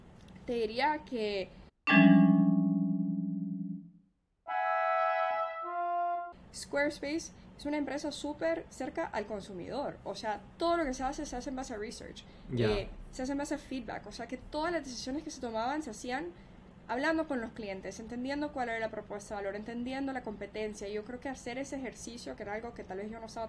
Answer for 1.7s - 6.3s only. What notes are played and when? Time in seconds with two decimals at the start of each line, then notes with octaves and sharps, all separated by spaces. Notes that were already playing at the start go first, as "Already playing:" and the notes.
1.87 E3 F3 G3 G#3 C#4 D4
4.49 E5 F#5 G#5 B5
5.65 F4 F5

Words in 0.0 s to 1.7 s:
te diría que